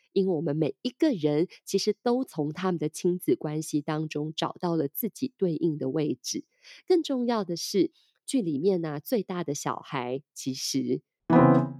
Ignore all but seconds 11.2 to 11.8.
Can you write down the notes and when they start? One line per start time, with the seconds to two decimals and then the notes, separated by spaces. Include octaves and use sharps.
11.30 E3
11.33 B3
11.36 C4
11.39 C#3